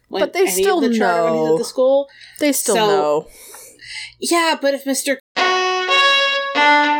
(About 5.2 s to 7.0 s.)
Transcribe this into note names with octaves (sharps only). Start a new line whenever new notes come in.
F#4
C#5
D4